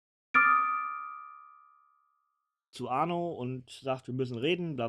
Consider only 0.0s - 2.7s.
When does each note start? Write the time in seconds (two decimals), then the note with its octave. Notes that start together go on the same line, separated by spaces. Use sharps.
0.34 D6 D#6 F6 A6 D7